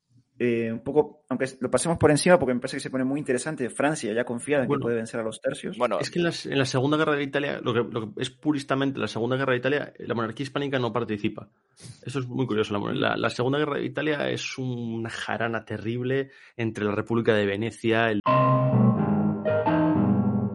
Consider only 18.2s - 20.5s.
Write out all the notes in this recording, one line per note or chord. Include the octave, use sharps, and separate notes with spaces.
C#2 C3 D#5 B5 C6
B2 G3 A3
G2 D#3 G3 G#3
G#2 A#4 D#5
E2 D#4 E5 A5
G2 B2 G3 G#3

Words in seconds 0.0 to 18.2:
eh, un poco, aunque lo pasemos por encima porque me parece que se pone muy interesante, Francia ya confiada en que puede vencer a los tercios. Bueno, es que en, la Segunda Guerra de Italia, lo que, es puristamente la Segunda Guerra de Italia, la monarquía hispánica no participa. Eso es muy curioso. La, Segunda Guerra de Italia es una jarana terrible entre la República de Venecia, el